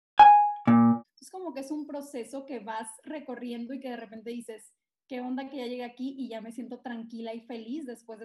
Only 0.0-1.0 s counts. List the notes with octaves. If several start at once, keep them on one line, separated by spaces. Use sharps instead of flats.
G#5
A#2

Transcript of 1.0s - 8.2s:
Es como que es un proceso que vas recorriendo y que de repente dices, qué onda que ya llegué aquí y ya me siento tranquila y feliz después de